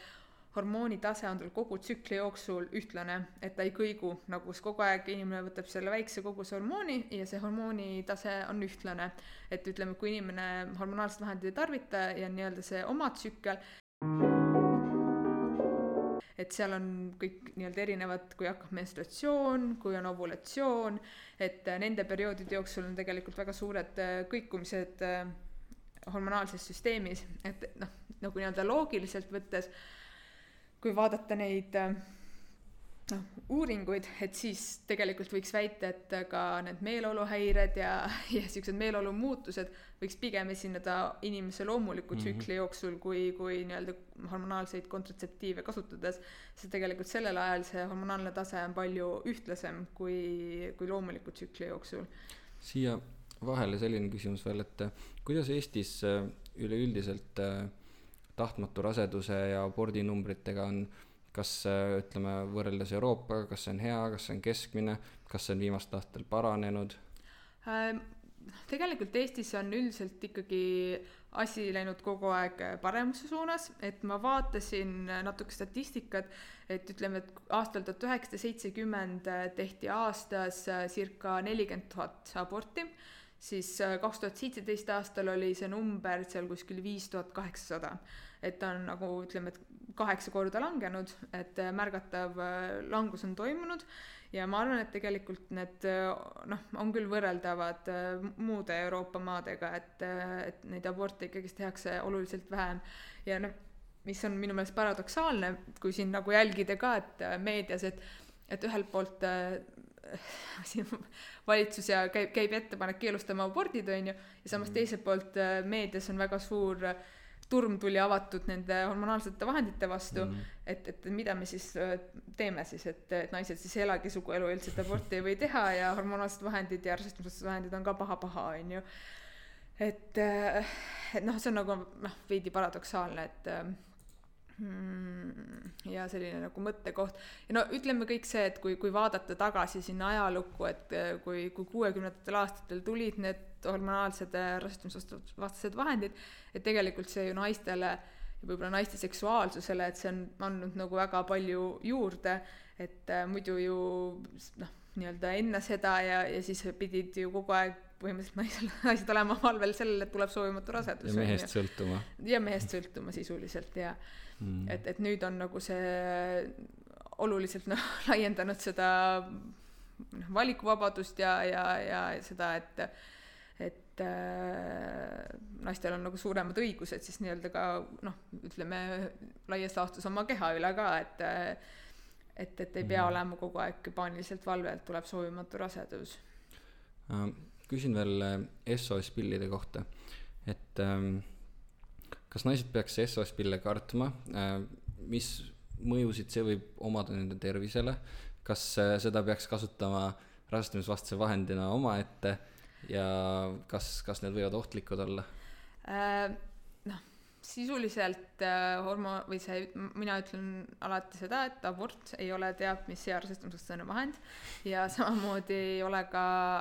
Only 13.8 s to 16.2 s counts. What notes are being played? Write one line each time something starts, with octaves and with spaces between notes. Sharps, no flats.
D#3
G#3 C#4 F#4 B4
D#3
G#3 C#4 F#4 B4
B3
D#4 G4
B3
D#4 G4
A#3
D4 F#4 A4 C5
A#3
D4 F#4 A4 C5